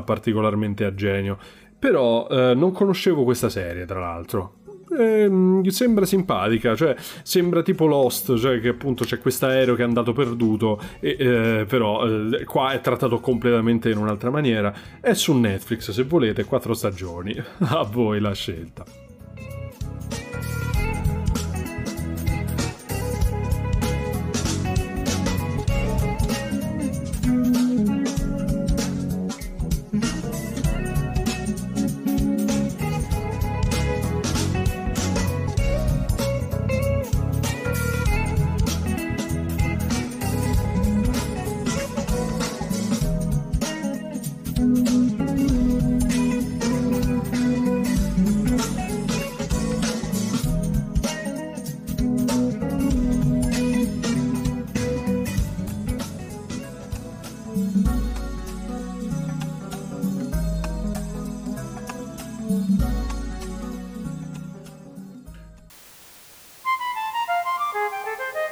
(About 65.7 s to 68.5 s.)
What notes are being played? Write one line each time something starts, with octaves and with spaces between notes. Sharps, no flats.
C6
B5
A5
A#5
F5
C6
D6
G#4
G5
A4
C5
D#5